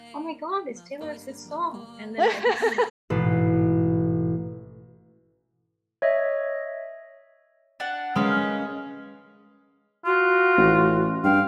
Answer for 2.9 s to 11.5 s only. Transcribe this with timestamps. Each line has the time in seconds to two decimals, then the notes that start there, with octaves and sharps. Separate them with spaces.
3.10 A1 G#2 B2 A4 B4 C7
6.02 C#5 D#5 E5
7.80 D4 F#5
8.16 G#3 C#4 A#4 B4 F5
10.06 F4 F#4
10.58 A1
11.24 G2 F5 G5